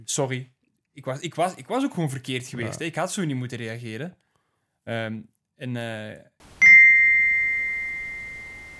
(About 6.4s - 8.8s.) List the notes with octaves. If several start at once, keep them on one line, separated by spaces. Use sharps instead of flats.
A#6 C7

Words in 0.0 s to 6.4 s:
sorry. Ik was, ik, was, ik was ook gewoon verkeerd geweest. Ja. Ik had zo niet moeten reageren. Ehm, en eh,